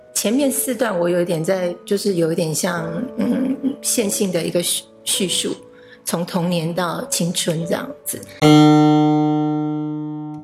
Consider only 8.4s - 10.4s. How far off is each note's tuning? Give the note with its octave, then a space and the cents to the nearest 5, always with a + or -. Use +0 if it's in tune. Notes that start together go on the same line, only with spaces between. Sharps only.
D#3 -45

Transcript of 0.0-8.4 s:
前面四段我有一点在，就是有一点像嗯线性的一个叙述，从童年到青春这样子